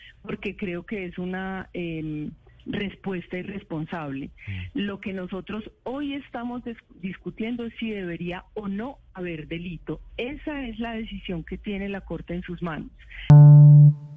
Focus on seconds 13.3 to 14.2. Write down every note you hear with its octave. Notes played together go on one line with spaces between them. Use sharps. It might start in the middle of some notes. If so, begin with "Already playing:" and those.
Already playing: D3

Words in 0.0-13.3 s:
porque creo que es una em, respuesta irresponsable. Mm. Lo que nosotros hoy estamos discutiendo es si debería o no haber delito. Esa es la decisión que tiene la Corte en sus manos.